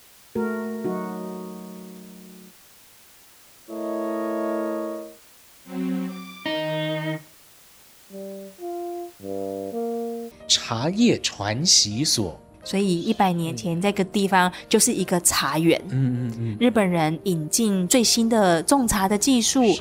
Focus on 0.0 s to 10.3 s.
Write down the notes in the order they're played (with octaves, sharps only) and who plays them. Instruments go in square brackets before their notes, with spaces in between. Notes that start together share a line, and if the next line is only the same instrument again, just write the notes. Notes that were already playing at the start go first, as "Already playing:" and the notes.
[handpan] A3 F#4 A#4
F#3 D#4 F#4
[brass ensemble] A3 E4 A#4 C#5 D#5
[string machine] F#3 C4
D6
[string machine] D#3 [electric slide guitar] D#4
[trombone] G3
F4
G2
A#3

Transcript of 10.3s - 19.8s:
茶叶传习所。所以一百年前，这个地方就是一个茶园。嗯嗯嗯。日本人引进最新的种茶的技术，